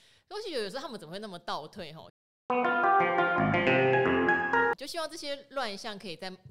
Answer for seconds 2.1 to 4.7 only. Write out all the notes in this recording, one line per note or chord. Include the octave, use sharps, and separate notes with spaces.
B3
F4
G4
F3
F4
G#1
F3
C3
G#5
F2
G#5
A#4